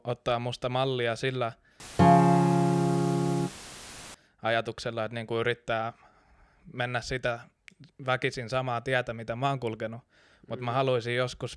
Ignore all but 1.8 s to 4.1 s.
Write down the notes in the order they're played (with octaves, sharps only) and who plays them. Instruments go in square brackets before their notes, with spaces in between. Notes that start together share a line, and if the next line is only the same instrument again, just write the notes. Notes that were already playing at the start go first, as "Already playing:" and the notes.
[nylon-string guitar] C#3 F3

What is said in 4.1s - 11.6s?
ajatuksella, että niin kuin yrittää mennä sitä väkisin samaa tietä, mitä mä oon kulkenut. Mutta mm. mä haluaisin joskus